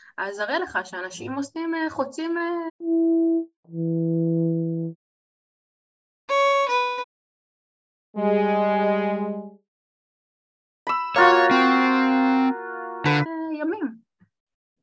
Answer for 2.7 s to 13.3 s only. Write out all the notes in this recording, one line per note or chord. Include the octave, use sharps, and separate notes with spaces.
E4
E3
C#5
B4
G3 G#3
B5 E6
A#3 F4 F#4 C#5
C4
D3 B4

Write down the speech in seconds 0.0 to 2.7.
אז אראה לך שאנשים עושים, חוצים